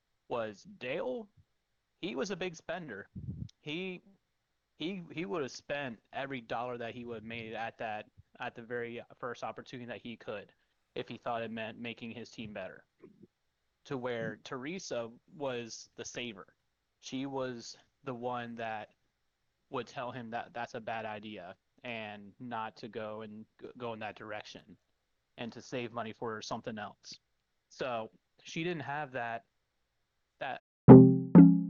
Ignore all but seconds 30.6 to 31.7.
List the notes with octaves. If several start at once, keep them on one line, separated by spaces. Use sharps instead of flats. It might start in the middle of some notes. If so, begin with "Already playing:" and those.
C3 F3 G#3 C4 G4
F3 G#3 C#4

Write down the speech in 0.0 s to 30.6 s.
was Dale. He was a big spender. He he he would have spent every dollar that he would have made at that at the very first opportunity that he could if he thought it meant making his team better. To where Teresa was the saver. She was the one that would tell him that that's a bad idea and not to go and go in that direction and to save money for something else. So she didn't have that that